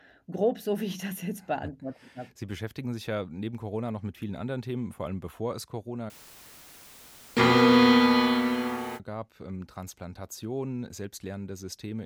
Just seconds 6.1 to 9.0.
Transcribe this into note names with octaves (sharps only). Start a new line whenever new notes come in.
F2 B2 A#3 B3